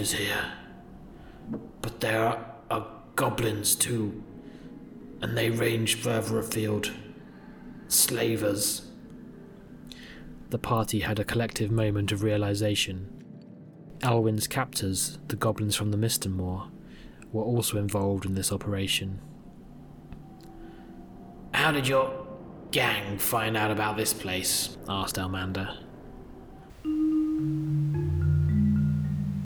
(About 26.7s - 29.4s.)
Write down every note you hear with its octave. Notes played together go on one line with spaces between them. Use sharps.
D#4
D#4
D3
D3
F2
D3
G#3
D3
G3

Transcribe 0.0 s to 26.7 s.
is here. But there are, are goblins too, and they range further afield. Slavers the party had a collective moment of realization. Alwyn's captors, the goblins from the Mistinmoor, were also involved in this operation. How did your gang find out about this place? asked Elmander.